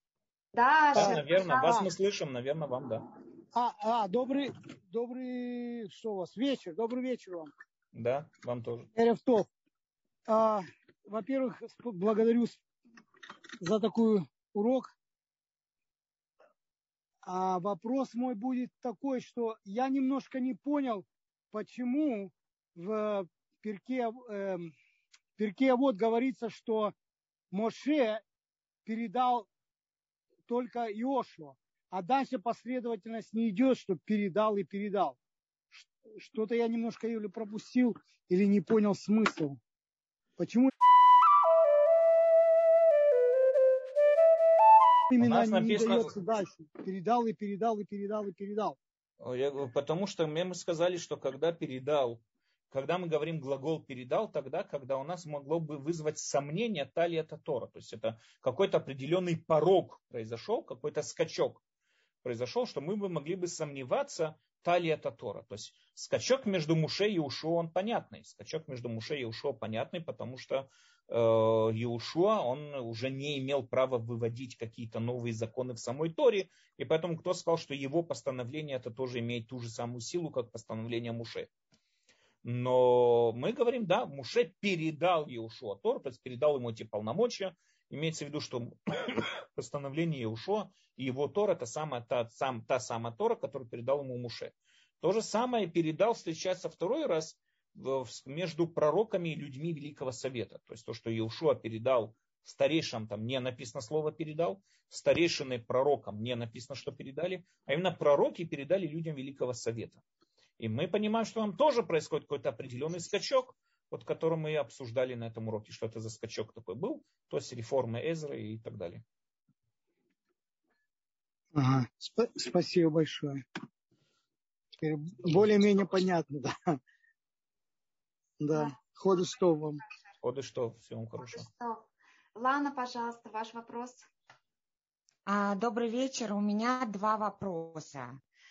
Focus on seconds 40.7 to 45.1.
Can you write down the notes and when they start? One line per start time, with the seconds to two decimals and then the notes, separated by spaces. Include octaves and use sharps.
40.81 B5
41.22 E6
41.27 D6
41.44 E5
41.65 D5
41.86 E5
42.91 D5
43.12 B4
43.33 C5
43.54 D5
43.57 C5
43.96 D5
44.17 E5
44.38 E5
44.59 A5
44.80 C6
44.84 B5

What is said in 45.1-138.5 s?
именно не, написано... дается дальше? Передал и передал и передал и передал. Потому что мы сказали, что когда передал когда мы говорим глагол передал, тогда, когда у нас могло бы вызвать сомнение талия Тора. То есть это какой-то определенный порог произошел, какой-то скачок произошел, что мы бы могли бы сомневаться талия Тора. То есть скачок между Муше и Ушуа, он понятный. Скачок между Муше и Ушуа понятный, потому что э, Иушуа, он уже не имел права выводить какие-то новые законы в самой Торе, и поэтому кто сказал, что его постановление это тоже имеет ту же самую силу, как постановление Муше. Но мы говорим, да, Муше передал Иешуа Тор, то есть передал ему эти полномочия. Имеется в виду, что постановление Иешуа и его Тор это самая, та, сам, та самая Тора, которую передал ему Муше. То же самое передал, встречаться второй раз между пророками и людьми Великого Совета. То есть то, что Иешуа передал старейшинам, там не написано слово передал, старейшины пророкам не написано, что передали, а именно пророки передали людям Великого Совета. И мы понимаем, что там тоже происходит какой-то определенный скачок, вот который мы обсуждали на этом уроке, что это за скачок такой был, то есть реформы Эзры и так далее. Ага, сп- спасибо большое. Теперь более-менее понятно, да. Да, ходы что вам. Ходы что, всего хорошего. Лана, пожалуйста, ваш вопрос. А, добрый вечер. У меня два вопроса.